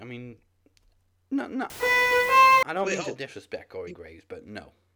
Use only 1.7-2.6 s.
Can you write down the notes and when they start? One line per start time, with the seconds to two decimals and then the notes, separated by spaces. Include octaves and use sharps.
1.81 B4
2.29 C5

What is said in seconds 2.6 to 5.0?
I don't Wait, mean to disrespect Corey Graves, but no.